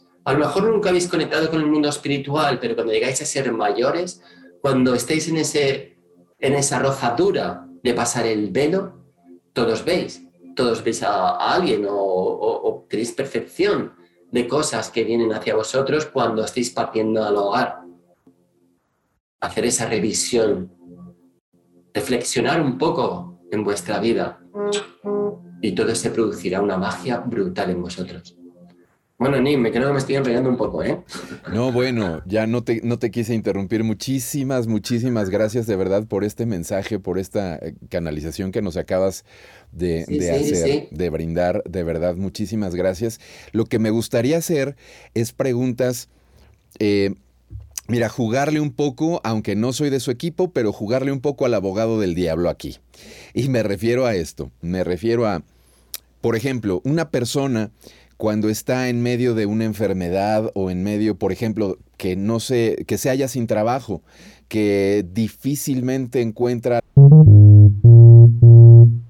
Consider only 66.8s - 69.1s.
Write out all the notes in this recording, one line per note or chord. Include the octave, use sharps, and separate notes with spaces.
C#3
D#3
G#2
A#2
A#2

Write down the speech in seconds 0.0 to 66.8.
A lo mejor nunca habéis conectado con el mundo espiritual, pero cuando llegáis a ser mayores, cuando estéis en, ese, en esa rozadura de pasar el velo, todos veis, todos veis a, alguien o, tenéis percepción de cosas que vienen hacia vosotros cuando estéis partiendo al hogar. Hacer esa revisión reflexionar un poco en vuestra vida y todo se producirá una magia brutal en vosotros. Bueno, Nick, me creo que me estoy enrollando un poco, ¿eh? No, bueno, ya no te, no te quise interrumpir. Muchísimas, muchísimas gracias de verdad por este mensaje, por esta eh, canalización que nos acabas de, hacer, de brindar. De verdad, muchísimas gracias. Lo que me gustaría hacer es preguntas eh, Mira, jugarle un poco, aunque no soy de su equipo, pero jugarle un poco al abogado del diablo aquí. Y me refiero a esto, me refiero a, por ejemplo, una persona cuando está en medio de una enfermedad o en medio, por ejemplo, que no se, que se haya sin trabajo, que difícilmente encuentra